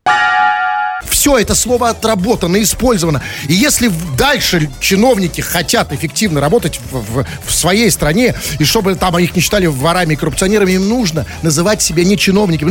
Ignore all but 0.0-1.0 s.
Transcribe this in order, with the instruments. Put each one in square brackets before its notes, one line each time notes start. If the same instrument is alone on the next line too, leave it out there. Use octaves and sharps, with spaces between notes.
[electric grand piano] F#5 G#5 D6 F6 A6 A#6